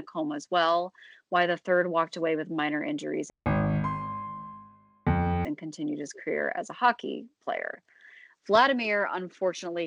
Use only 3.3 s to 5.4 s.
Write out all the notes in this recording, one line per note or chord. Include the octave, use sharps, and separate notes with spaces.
G#1
C6
F2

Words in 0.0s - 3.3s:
a coma as well. While the third walked away with minor injuries